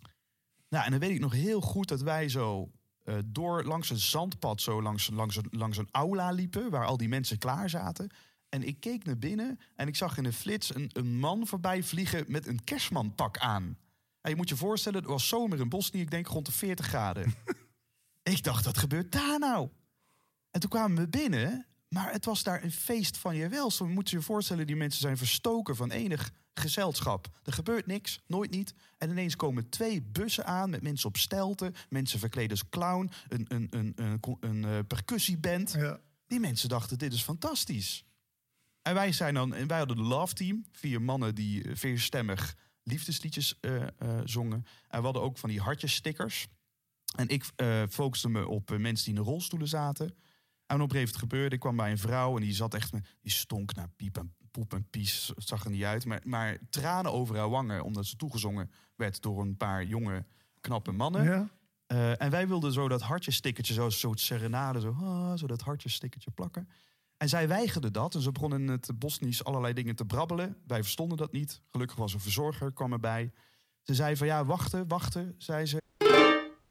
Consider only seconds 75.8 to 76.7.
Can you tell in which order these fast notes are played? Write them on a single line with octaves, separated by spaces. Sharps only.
G#4 A4 C4 D5 D#4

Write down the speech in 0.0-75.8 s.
Nou, en dan weet ik nog heel goed dat wij zo eh, door langs een zandpad, zo langs, langs, een, langs een aula liepen, waar al die mensen klaar zaten. En ik keek naar binnen en ik zag in een flits een, een man voorbij vliegen met een kerstmanpak aan. En je moet je voorstellen, het was zomer in Bosnië, ik denk rond de 40 graden. ik dacht, wat gebeurt daar nou? En toen kwamen we binnen, maar het was daar een feest van je welste. We moeten je voorstellen, die mensen zijn verstoken van enig gezelschap. Er gebeurt niks, nooit niet. En ineens komen twee bussen aan met mensen op stelten, mensen verkleed als clown, een, een, een, een, een, eh, percussieband. Ja. Die mensen dachten, dit is fantastisch. En wij zijn dan, en wij hadden de Love Team, vier mannen die eh, vierstemmig liefdesliedjes eh, eh, zongen. En we hadden ook van die hartjesstickers. En ik eh focuste me op mensen die in de rolstoelen zaten. En op een gegeven moment gebeurde, ik kwam bij een vrouw en die zat echt, met, die stonk naar piep en poep en pies, het zag er niet uit. Maar, maar tranen over haar wangen, omdat ze toegezongen werd door een paar jonge, knappe mannen. Ja. En wij wilden zo dat hartjestickertje, zo een soort serenade, zo, ah, zo dat hartjestickertje plakken. En zij weigerde dat. En ze begonnen in het Bosnisch allerlei dingen te brabbelen. Wij verstonden dat niet. Gelukkig was een verzorger, kwam erbij. Ze zei van ja, wachten, wachten, zei ze.